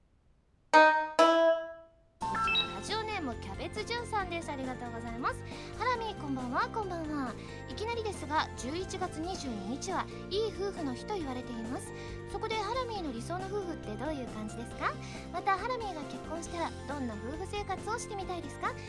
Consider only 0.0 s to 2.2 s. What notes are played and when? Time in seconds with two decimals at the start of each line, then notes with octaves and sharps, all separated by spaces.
0.74 D#4
1.19 E4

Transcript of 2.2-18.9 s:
こちらラジオネームキャベツじゅんさんです。ありがとうございます。ハラミこんばんは。こんばんは。いきなりですが11月22日はいい夫婦の日と言われています。そこでハラミーの理想の夫婦ってどういう感じですか？またハラミーが結婚したらどんな夫婦生活をしてみたいですか？